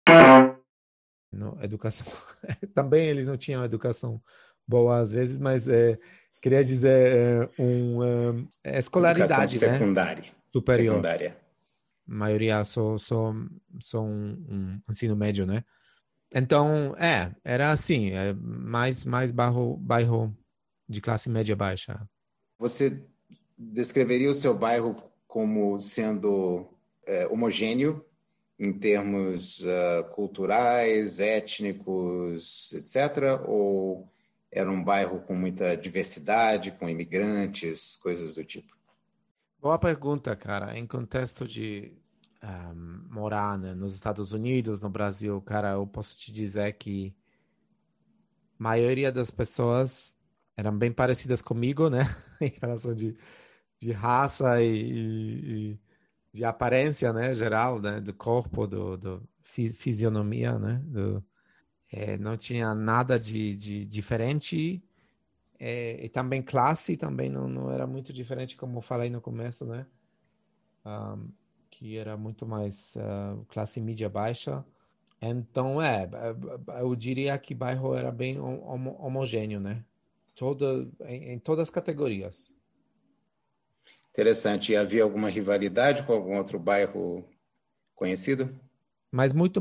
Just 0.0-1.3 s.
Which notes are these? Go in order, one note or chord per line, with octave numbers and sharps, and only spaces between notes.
E3
A#2
C3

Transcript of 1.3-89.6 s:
não, educação. Também eles não tinham educação boa às vezes, mas é, queria dizer é, um, é, escolaridade, Educação né? secundária. Superior. Secundária. A maioria só, só, só um, um ensino médio, né? Então, é, era assim, é, mais, mais bairro, bairro de classe média baixa. Você descreveria o seu bairro como sendo é, homogêneo em termos uh, culturais, étnicos, etc., ou era um bairro com muita diversidade, com imigrantes, coisas do tipo? Boa pergunta, cara. Em contexto de um, morar né, nos Estados Unidos, no Brasil, cara, eu posso te dizer que a maioria das pessoas eram bem parecidas comigo, né? em relação de, de raça e, e, e, de aparência, né? Geral, né? Do corpo, do, do fisionomia, né? Do, é, não tinha nada de, de diferente é, e também classe também não, não era muito diferente como falei no começo né um, que era muito mais uh, classe mídia baixa então é eu diria que bairro era bem hom homogêneo né toda em, em todas as categorias interessante e havia alguma rivalidade com algum outro bairro conhecido mas muito